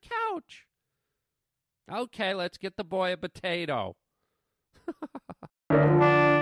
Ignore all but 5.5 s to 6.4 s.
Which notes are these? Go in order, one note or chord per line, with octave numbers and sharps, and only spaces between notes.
D2 A#4 D5
D3 F3
D4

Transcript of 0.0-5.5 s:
couch. Okay, let's get the boy a potato.